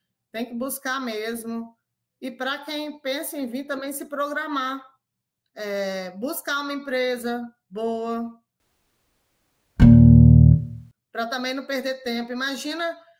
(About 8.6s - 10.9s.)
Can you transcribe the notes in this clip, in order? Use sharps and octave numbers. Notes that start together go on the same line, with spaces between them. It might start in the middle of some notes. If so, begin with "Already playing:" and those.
D#2 A#2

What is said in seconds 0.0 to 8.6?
tem que buscar mesmo. E para quem pensa em vir, também se programar. É, buscar uma empresa boa,